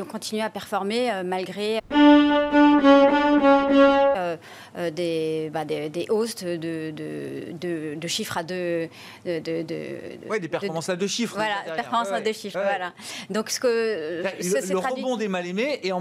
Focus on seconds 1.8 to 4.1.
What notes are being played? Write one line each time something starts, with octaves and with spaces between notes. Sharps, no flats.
D4
D4
C#4
D4
C#4
C#4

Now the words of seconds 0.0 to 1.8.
continué à performer euh, malgré